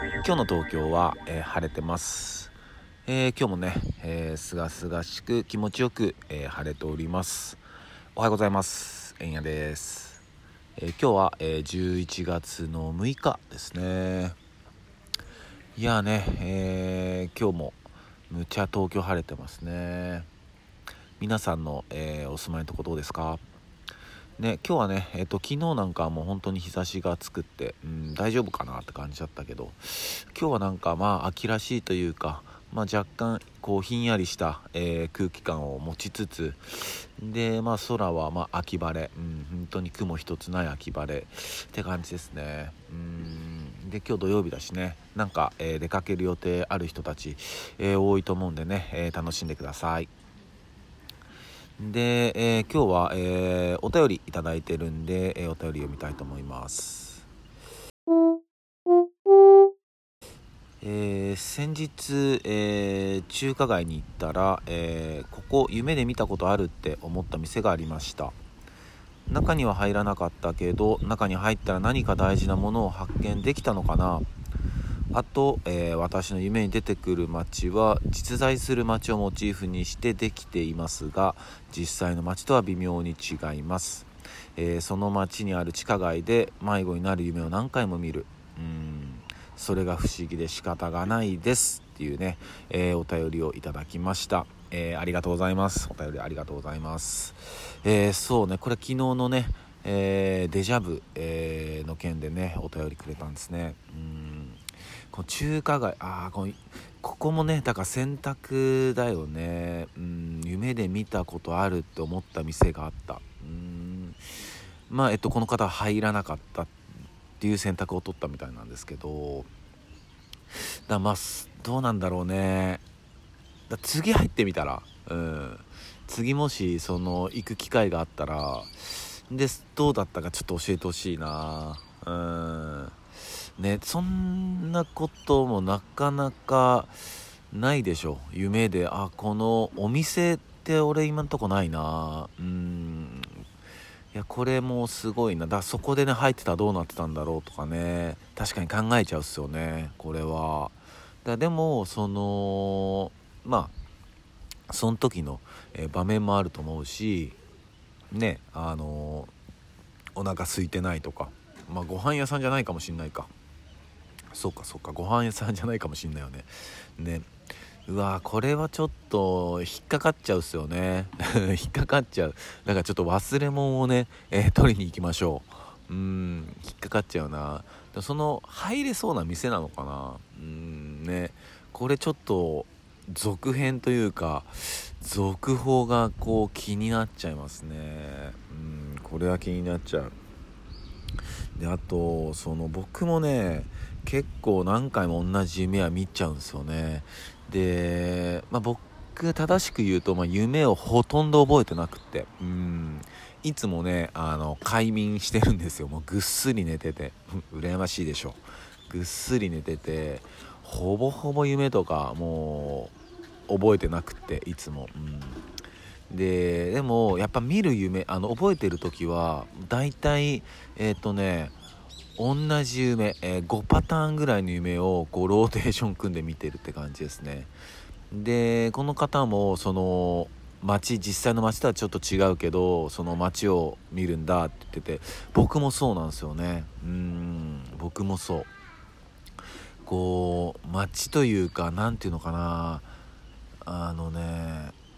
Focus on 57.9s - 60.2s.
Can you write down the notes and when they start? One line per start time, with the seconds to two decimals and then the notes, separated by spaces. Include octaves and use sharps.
58.08 E4
58.88 F4
59.27 G4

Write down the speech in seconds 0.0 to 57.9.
今日の東京は、えー、晴れてます。えー、今日もね、えー、すがすがしく気持ちよく、え晴れております。おはようございます。えんやです。え今日は、え11月の6日ですね。いやね、え今日もむちゃ東京晴れてますね。皆さんの、えお住まいのとこどうですか？ね、今日はね、えっ、と、昨日なんかもう本当に日差しが作って、うん、大丈夫かなって感じだったけど、今日はなんかまあ秋らしいというか、まあ若干こうひんやりした、えー、空気感を持ちつつ、で、まあ空はま秋晴れ、うん、本当に雲一つない秋晴れって感じですね。うん、で、今日土曜日だしね、なんか、えー、出かける予定ある人たち、えー、多いと思うんでね、え楽しんでください。で、えー、今日は、えー、お便りいただいてるんで、えー、お便り読みたいと思います。